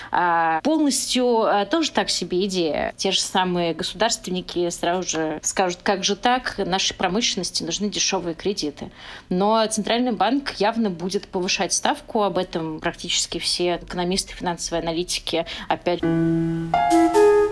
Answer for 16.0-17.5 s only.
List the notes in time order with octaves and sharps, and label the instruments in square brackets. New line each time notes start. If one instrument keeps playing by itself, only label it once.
[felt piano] E3
F5 G#5
[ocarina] E4
[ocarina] G#4 [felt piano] A5